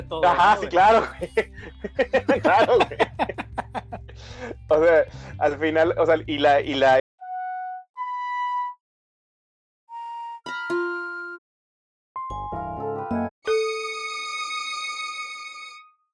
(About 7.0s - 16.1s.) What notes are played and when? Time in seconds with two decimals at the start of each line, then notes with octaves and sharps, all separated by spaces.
7.21 F#5
7.98 B5
9.90 A#5
10.46 A#5 B5 F6
10.70 F4
12.16 C6
12.30 G1 G#5
12.52 D1 G2 E3 A#4 F5
12.77 G#2 C#3 F4 A4
12.95 G4 B4
13.11 F#2 A#3 E4 D#5 F#5 G#5
13.47 A4 D#6 C#7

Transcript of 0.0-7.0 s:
todo. Ajá, ¿no, sí, claro, güey. claro, güey. O sea, al final, o sea, y la, y la,